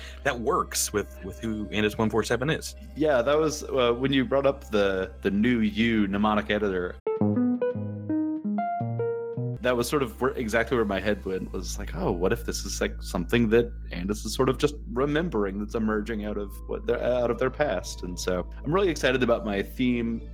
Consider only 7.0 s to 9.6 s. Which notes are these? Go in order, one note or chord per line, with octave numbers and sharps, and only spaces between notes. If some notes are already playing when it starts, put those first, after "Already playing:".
A4
G#2
B3
B4
G#2
D#4
G#3
F5
A#2
A#4
B2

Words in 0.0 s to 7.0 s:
that works with with who Andis one four seven is. Yeah, that was uh, when you brought up the the new you mnemonic editor.